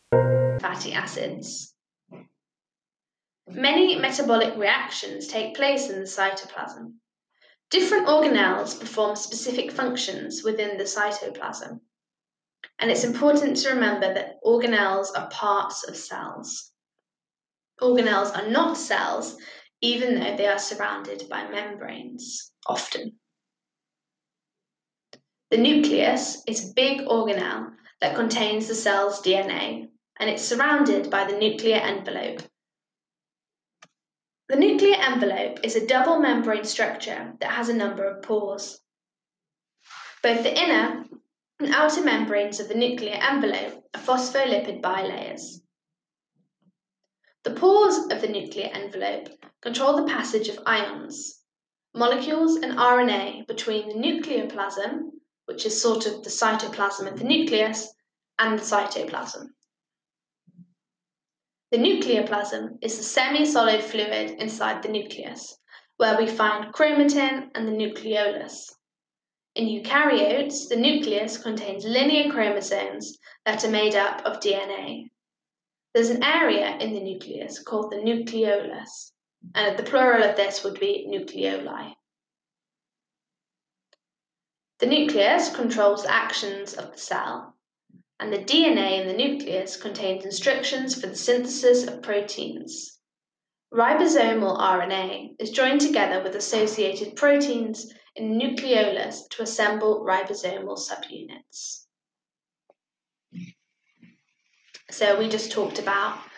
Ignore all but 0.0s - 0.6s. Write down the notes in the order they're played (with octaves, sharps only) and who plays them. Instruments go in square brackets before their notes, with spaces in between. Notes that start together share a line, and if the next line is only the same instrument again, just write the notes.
[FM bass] B2 [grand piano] A#4 C5